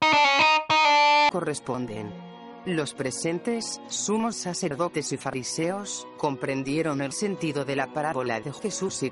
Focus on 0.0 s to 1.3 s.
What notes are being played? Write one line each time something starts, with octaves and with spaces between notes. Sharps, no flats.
D#4
D4
C#4
D#4
D#4
D4